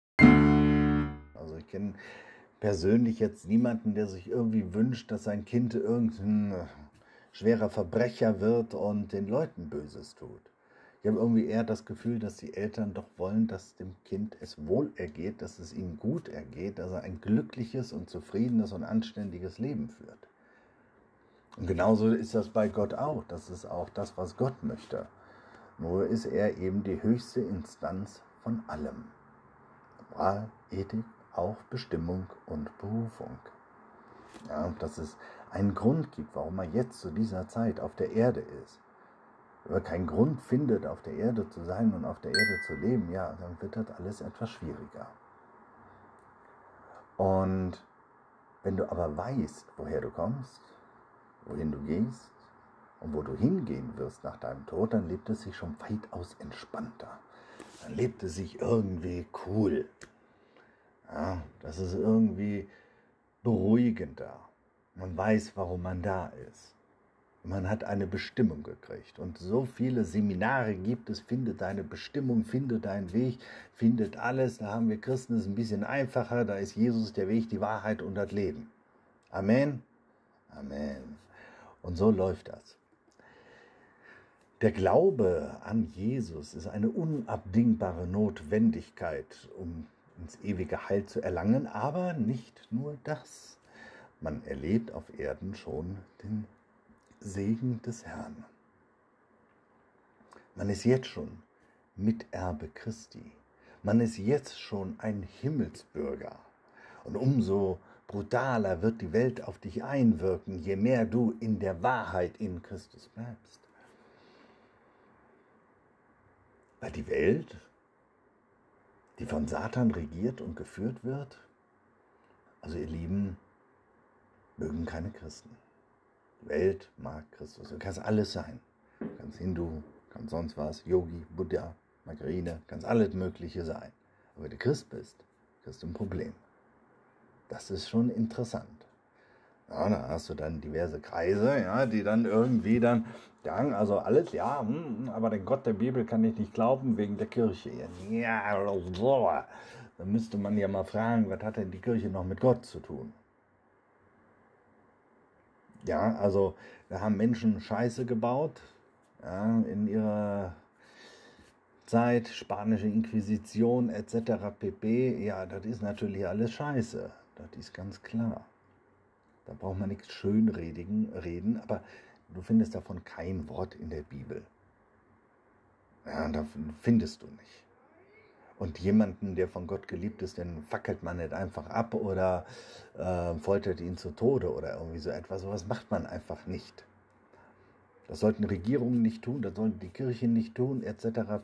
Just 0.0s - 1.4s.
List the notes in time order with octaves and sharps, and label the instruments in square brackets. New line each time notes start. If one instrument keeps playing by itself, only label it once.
[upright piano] D2 D3 C7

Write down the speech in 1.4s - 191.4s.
Also ich kenne persönlich jetzt niemanden, der sich irgendwie wünscht, dass sein Kind irgendein äh, schwerer Verbrecher wird und den Leuten Böses tut. Ich habe irgendwie eher das Gefühl, dass die Eltern doch wollen, dass dem Kind es wohl ergeht, dass es ihm gut ergeht, dass er ein glückliches und zufriedenes und anständiges Leben führt. Und genauso ist das bei Gott auch. Das ist auch das, was Gott möchte. Nur ist er eben die höchste Instanz von allem. Moral, Ethik, auch Bestimmung und Berufung. Ja, dass es einen Grund gibt, warum er jetzt zu dieser Zeit auf der Erde ist wenn man keinen Grund findet, auf der Erde zu sein und auf der Erde zu leben, ja, dann wird das alles etwas schwieriger. Und wenn du aber weißt, woher du kommst, wohin du gehst und wo du hingehen wirst nach deinem Tod, dann lebt es sich schon weitaus entspannter. Dann lebt es sich irgendwie cool. Ja, das ist irgendwie beruhigender. Man weiß, warum man da ist. Man hat eine Bestimmung gekriegt. Und so viele Seminare gibt es, finde deine Bestimmung, finde deinen Weg, findet alles. Da haben wir Christen es ein bisschen einfacher. Da ist Jesus der Weg, die Wahrheit und das Leben. Amen. Amen. Und so läuft das. Der Glaube an Jesus ist eine unabdingbare Notwendigkeit, um ins ewige Heil zu erlangen, aber nicht nur das. Man erlebt auf Erden schon den Segen des Herrn. Man ist jetzt schon Miterbe Christi. Man ist jetzt schon ein Himmelsbürger. Und umso brutaler wird die Welt auf dich einwirken, je mehr du in der Wahrheit in Christus bleibst. Weil die Welt, die von Satan regiert und geführt wird, also ihr Lieben, mögen keine Christen. Welt mag Christus. Du kannst alles sein. Du kannst Hindu, kannst sonst was, Yogi, Buddha, Margarine, kannst alles Mögliche sein. Aber wenn du Christ bist, hast du ein Problem. Das ist schon interessant. Ja, da hast du dann diverse Kreise, ja, die dann irgendwie dann sagen, also alles, ja, hm, aber den Gott der Bibel kann ich nicht glauben wegen der Kirche. Ja, so. Dann müsste man ja mal fragen, was hat denn die Kirche noch mit Gott zu tun? Ja, also da haben Menschen Scheiße gebaut ja, in ihrer Zeit, spanische Inquisition etc. pp. Ja, das ist natürlich alles Scheiße. Das ist ganz klar. Da braucht man nichts schönredigen reden, aber du findest davon kein Wort in der Bibel. Ja, davon findest du nicht. Und jemanden, der von Gott geliebt ist, den fackelt man nicht einfach ab oder äh, foltert ihn zu Tode oder irgendwie so etwas. Sowas macht man einfach nicht. Das sollten Regierungen nicht tun, das sollten die Kirchen nicht tun, etc.